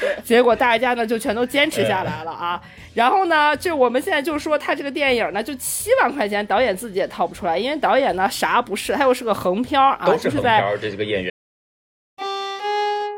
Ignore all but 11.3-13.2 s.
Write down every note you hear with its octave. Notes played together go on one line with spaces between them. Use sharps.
G4
G#4